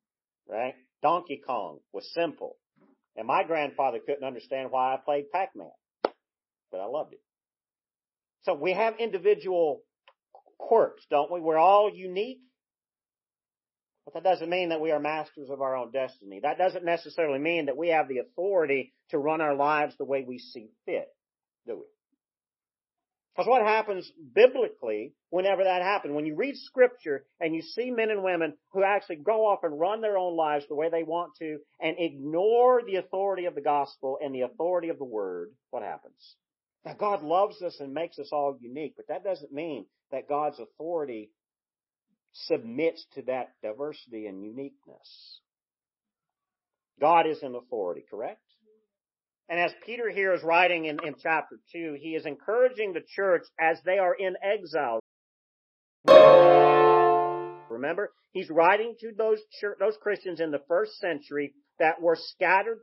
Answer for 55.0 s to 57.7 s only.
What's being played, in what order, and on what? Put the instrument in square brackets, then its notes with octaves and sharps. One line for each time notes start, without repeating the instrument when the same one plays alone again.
[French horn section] D3 F4 A4 [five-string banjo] C5 C#5 D#5